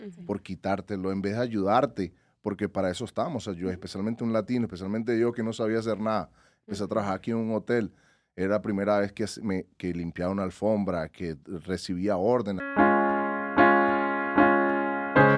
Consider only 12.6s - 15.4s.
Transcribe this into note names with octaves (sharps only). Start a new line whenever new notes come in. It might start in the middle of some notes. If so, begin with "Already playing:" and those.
Already playing: C#4
G#3 C#4 F4
G#3 C#4 F4
G#3 C#4 F4
C#3 G#3 C#4 G#4 C5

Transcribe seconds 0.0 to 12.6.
por quitártelo en vez de ayudarte, porque para eso estamos. O sea, yo, especialmente un latino, especialmente yo que no sabía hacer nada, empecé a trabajar aquí en un hotel. Era la primera vez que, me, que limpiaba una alfombra, que recibía orden.